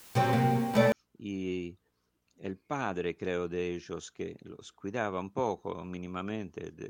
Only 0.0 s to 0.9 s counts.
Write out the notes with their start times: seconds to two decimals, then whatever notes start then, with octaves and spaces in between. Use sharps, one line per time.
0.15 C3 F#3 C4
0.33 A#3
0.74 B2 A3 D5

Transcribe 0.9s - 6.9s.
Y el padre, creo, de ellos, que los cuidaba un poco, mínimamente,